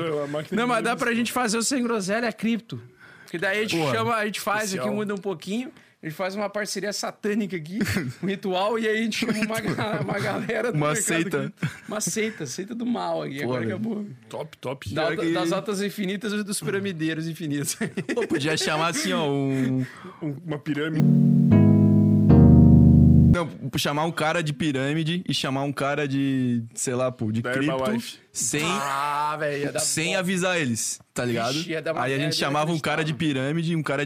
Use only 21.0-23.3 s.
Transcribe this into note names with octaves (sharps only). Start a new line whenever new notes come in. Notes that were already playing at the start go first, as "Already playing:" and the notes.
Already playing: D3 F#3 A#3
G#2 D#3 G#3 B3 E4
E2 C3 D#3 F#3 A#3